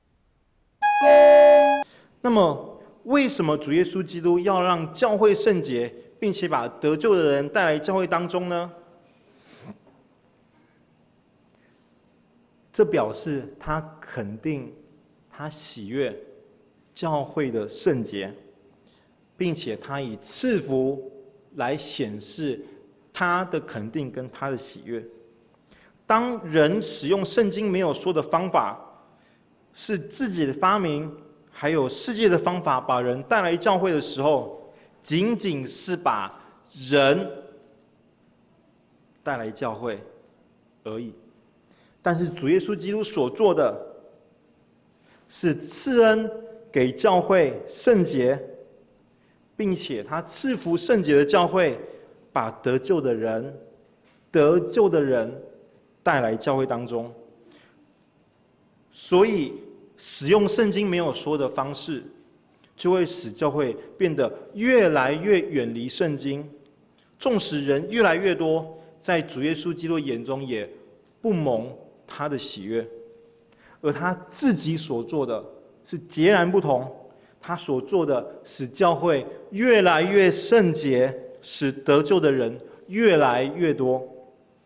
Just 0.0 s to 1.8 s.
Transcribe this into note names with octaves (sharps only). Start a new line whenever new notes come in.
G#5
C#4 D5 E5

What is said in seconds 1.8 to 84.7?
那么，为什么主耶稣基督要让教会圣洁，并且把得救的人带来教会当中呢？这表示他肯定，他喜悦教会的圣洁，并且他以赐福来显示他的肯定跟他的喜悦。当人使用圣经没有说的方法，是自己的发明，还有世界的方法，把人带来教会的时候，仅仅是把人带来教会而已。但是主耶稣基督所做的，是赐恩给教会圣洁，并且他赐福圣洁的教会，把得救的人、得救的人带来教会当中。所以使用圣经没有说的方式，就会使教会变得越来越远离圣经。纵使人越来越多，在主耶稣基督眼中也不蒙。他的喜悦，而他自己所做的是截然不同。他所做的使教会越来越圣洁，使得救的人越来越多。